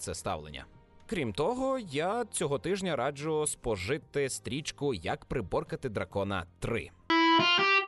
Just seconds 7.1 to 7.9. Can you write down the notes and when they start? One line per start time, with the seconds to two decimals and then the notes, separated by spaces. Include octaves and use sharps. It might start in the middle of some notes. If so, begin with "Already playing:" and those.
Already playing: E4
7.40 F4
7.59 G4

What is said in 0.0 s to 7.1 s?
це ставлення. Крім того, я цього тижня раджу спожити стрічку Як приборкати дракона 3».